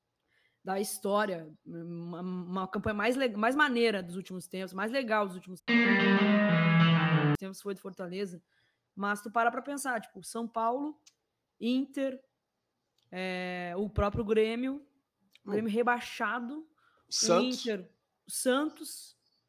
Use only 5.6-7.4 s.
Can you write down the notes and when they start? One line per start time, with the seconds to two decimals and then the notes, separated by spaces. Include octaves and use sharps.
5.69 A#3
5.85 G3
6.00 G3
6.17 G#3
6.48 E3
6.80 E3
6.97 D#3
7.13 D3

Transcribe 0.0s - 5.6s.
da história, uma, uma campanha mais, mais maneira dos últimos tempos, mais legal dos últimos